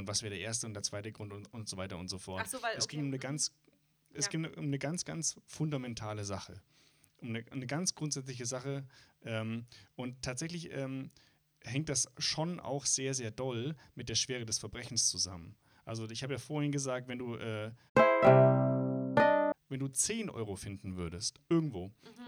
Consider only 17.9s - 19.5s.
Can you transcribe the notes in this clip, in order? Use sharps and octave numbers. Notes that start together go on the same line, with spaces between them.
E4 G#4 C5
C3 G3 E5
D4 D#5